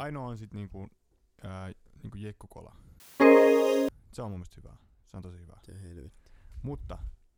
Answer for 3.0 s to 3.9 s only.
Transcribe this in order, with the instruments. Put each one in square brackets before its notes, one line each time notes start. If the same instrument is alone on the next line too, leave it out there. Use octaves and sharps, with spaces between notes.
[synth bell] C#4 G#4 A#4 C5 D#5